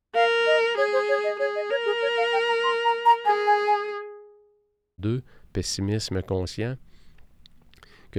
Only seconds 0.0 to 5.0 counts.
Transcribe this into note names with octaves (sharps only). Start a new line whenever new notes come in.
A#4 F5
D#5
G#4 C#5
C5
C#5
D#5
G#4 C#5
D#5
A#4 C#5
G#4
C#5
F5
G5
A#5
C6
A#5
A#5
G#4 G#5
G#5
G#5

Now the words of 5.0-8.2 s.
2, pessimisme conscient, que